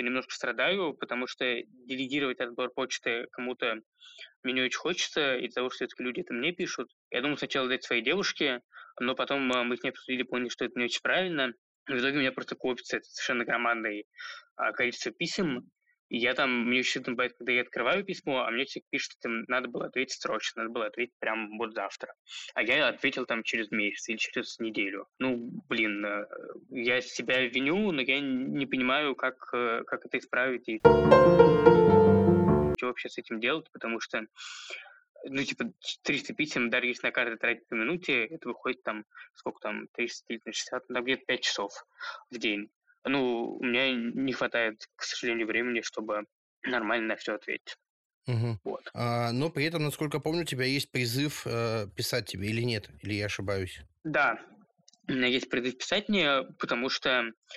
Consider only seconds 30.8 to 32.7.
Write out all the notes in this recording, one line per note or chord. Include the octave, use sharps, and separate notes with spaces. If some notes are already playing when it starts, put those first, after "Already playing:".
D2 A#4
D2
C5
F3
A#4
D3
F3 A#4
A4
G2 A4
G2
F3
D2